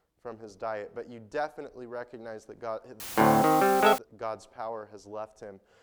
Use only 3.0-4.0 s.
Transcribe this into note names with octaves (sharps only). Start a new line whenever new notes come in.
D2 A2 C4
D#3
G3
G#3 A4 E5